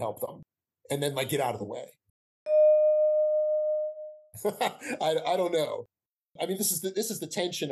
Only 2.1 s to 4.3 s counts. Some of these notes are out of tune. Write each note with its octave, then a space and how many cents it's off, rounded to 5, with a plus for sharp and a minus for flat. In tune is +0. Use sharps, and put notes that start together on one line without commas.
D#5 -30